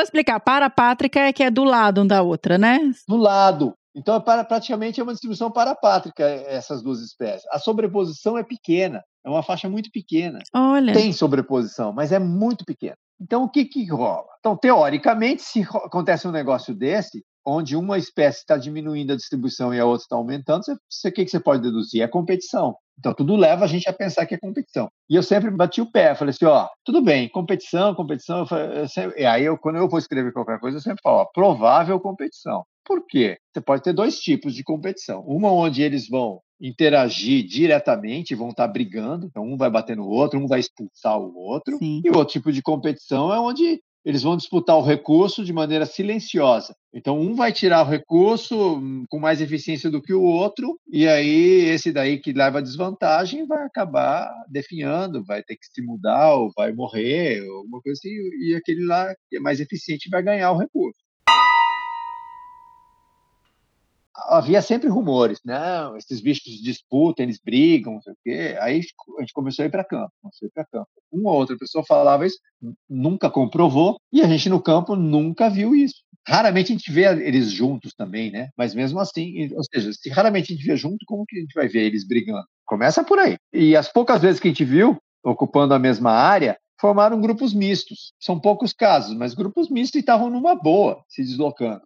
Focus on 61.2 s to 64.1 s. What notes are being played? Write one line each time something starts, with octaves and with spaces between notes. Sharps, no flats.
A#5 B5 D#6